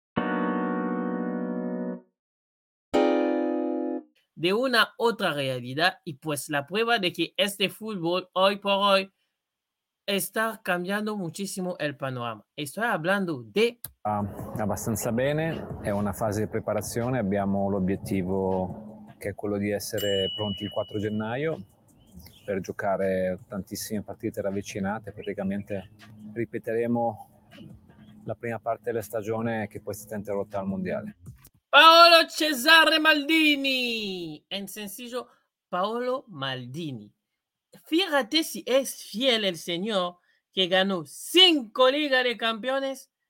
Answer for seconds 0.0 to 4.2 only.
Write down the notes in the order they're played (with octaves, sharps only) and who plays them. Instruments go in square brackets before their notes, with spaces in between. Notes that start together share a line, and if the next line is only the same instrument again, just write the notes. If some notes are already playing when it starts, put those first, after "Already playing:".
[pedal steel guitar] F#3 A#3 B3 D4 D#4
[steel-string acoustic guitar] C4 D#4 F4 G#4 B4 D5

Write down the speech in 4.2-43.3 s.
de una otra realidad y pues la prueba de que este fútbol hoy por hoy está cambiando muchísimo el panorama. Estoy hablando de... Va abbastanza bene, è una fase di preparazione, abbiamo l'obiettivo che è quello di essere pronti il 4 gennaio per giocare tantissime partite ravvicinate, praticamente ripeteremo la prima parte della stagione che poi è stata interrotta al mondiale. Paolo Cesare Maldini, en sencillo Paolo Maldini. Fíjate si es fiel el señor que ganó cinco Ligas de Campeones